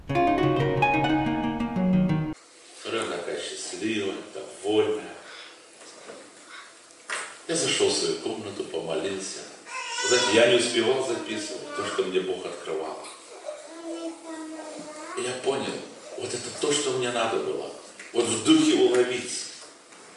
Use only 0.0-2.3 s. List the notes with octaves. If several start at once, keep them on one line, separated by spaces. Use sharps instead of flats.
C#3
F4
D#4
F#4
C#3
C5
C#3 A#4
C#3 G#5
D#4
F#5
D#4
A#3
A#3
A#3
F#3
D#3
D#3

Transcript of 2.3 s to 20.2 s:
она такая счастливая, довольная. Я зашел в свою комнату, помолился. Знаете, я не успевал записывать то, что мне Бог открывал. И я понял, вот это то, что мне надо было. Вот в духе уловить.